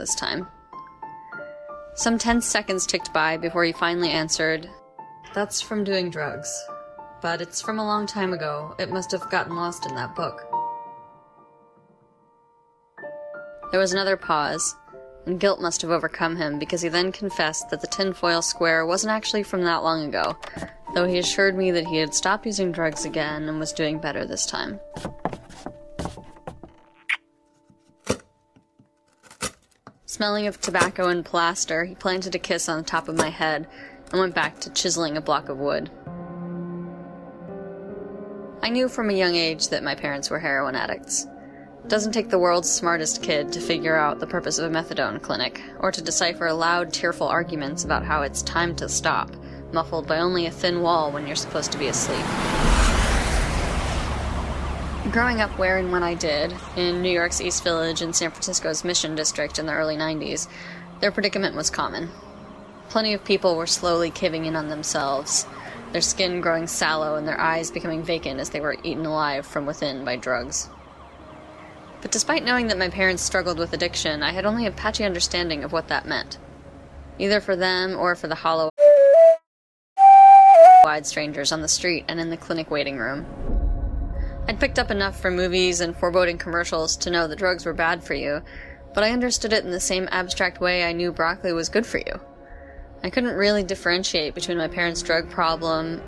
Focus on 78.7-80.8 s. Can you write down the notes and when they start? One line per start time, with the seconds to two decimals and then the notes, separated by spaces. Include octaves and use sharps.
78.80 D5
78.97 C#5
79.14 E5
79.99 G5
80.55 E5
80.66 F#5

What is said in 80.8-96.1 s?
eyed strangers on the street and in the clinic waiting room. I'd picked up enough from movies and foreboding commercials to know that drugs were bad for you, but I understood it in the same abstract way I knew broccoli was good for you. I couldn't really differentiate between my parents' drug problem